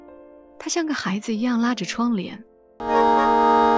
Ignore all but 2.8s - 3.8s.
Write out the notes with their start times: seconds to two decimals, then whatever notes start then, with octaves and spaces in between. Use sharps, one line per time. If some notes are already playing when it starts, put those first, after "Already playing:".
Already playing: A#3 D#4 G#4
2.89 D#5
2.93 A#4 C#5
3.16 A#4 C#5